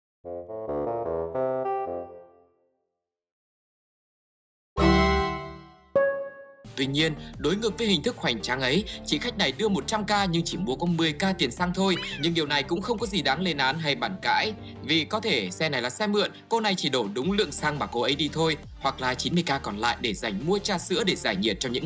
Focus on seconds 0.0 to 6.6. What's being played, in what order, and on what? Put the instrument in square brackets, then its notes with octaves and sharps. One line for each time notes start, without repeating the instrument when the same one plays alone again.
[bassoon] F2
A2
D2
A#2
E2
C3
G4
F2
[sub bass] C#2 [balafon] D3 F#3 E4 [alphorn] G4 [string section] E5 F#5 C6
[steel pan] C#5